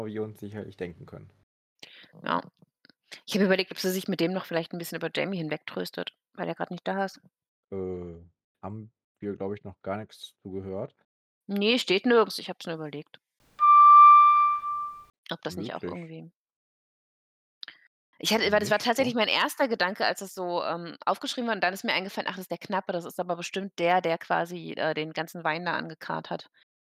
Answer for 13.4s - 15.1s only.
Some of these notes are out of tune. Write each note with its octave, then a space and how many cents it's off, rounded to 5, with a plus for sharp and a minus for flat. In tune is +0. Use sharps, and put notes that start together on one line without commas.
D6 +5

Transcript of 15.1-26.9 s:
ob das nicht auch Möglich. irgendwie. Ich hatte, weil das war tatsächlich mein erster Gedanke, als das so ähm, aufgeschrieben war. Und dann ist mir eingefallen, ach, das ist der Knappe. Das ist aber bestimmt der, der quasi äh, den ganzen Wein da angekarrt hat,